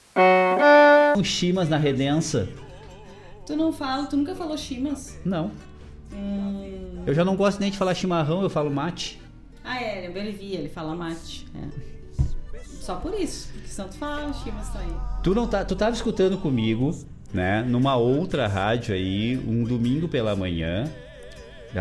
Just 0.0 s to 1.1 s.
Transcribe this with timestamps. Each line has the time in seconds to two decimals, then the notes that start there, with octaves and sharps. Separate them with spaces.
0.17 F#3
0.60 D4